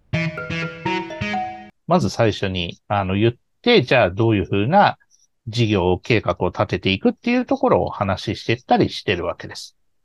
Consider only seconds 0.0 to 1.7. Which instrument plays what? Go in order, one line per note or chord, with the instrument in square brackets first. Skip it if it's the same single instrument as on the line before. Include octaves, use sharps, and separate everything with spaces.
[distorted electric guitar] E3 [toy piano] D#5
[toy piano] B4
[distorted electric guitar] E3
[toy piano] B4
[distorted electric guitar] F#3 [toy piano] E4
[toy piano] D#5
[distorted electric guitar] G#3
[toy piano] F#5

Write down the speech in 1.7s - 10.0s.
まず最初に、あの、言って、じゃあどういうふうな事業計画を立てていくっていうところを話していったりしてるわけです。